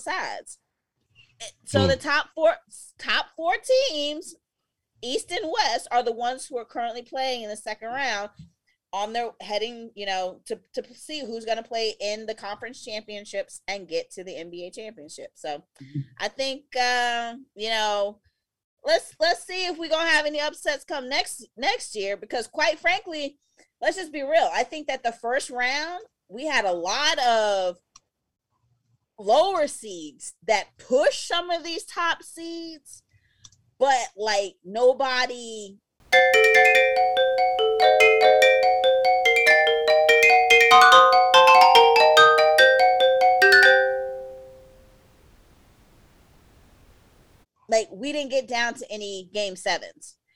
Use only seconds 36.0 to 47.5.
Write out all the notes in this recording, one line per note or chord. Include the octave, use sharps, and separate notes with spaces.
C5 F#5 A6 C7
A4 A#6 D7
A#6 D7
C5 F#5 A6 C7
C7 D#7
C5 A#6 D7
F#5
C5
F#5
A4
C5 D#5 F#5
A4 C7 D#7
C5 D#5 F#5
C5 A#6 D7
F#5
C5
F#5
A#4 C7
D7
D#5 G5 A6 C7
A#4
D#5 G5
A#4 A#6 D7
C7 D#7
F#5
A#4 C7 D#7
A#6 D7
F#5 C6 D#6
D6 F#6
C5 C6 D#6
F#5
C5 A5 C6
A5 C6
F#5
G5 A#5
A#4 G5 A#5
D#5 G5 A5
A#4 D#6 G6
D#5 G5
C5 G6 A#6
F#5
C5
F#5
G4 G6 A#6
F#6 A6
C5 G5 G6 A#6